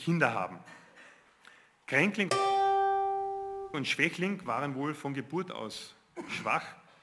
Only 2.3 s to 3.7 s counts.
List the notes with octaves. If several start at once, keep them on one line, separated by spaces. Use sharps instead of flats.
G4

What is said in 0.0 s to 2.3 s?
Kinder haben. Kränkling